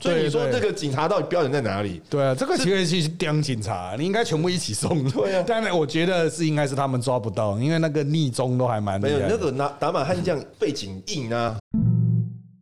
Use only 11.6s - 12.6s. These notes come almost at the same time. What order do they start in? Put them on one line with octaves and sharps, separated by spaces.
A3 E3 A#2 F#3